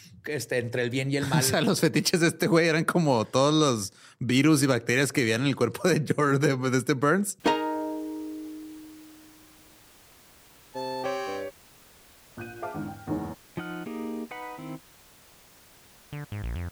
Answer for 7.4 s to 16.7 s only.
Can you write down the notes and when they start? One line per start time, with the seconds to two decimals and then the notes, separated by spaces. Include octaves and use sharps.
7.46 D#4 G#4 A#4 D#5 A#5
10.75 C3 A5
11.04 C4 G4 C#5
11.27 G2
12.37 A#1 F#6 G6 D#7
12.62 G#4 E5 F5 A5 D6 F6
12.74 E2 G#2 D3
12.88 G5
13.07 F#1 E2 G#2 D#4 G#4 C#5
13.57 F3 D#4 F#5 F6
13.86 A#3 D#4 G4 G#4
14.31 D#4 B4 F#5 B5
14.58 D#3 C4 E4
16.12 D3
16.32 G#2
16.44 A#1
16.55 F2